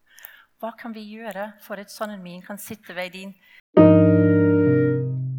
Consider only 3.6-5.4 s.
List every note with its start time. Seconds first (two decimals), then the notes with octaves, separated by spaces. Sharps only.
3.77 G#2 F3 D4 D#4 A#4
4.67 C3